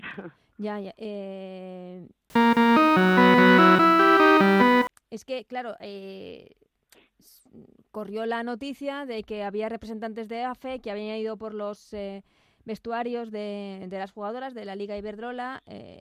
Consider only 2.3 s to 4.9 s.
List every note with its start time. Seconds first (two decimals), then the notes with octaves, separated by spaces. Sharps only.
2.35 A#3
2.57 A#3
2.76 D#4
2.96 F#3
3.17 B3
3.38 F#3
3.58 E4
3.79 E4
3.99 G4
4.20 D#4
4.40 G3
4.60 B3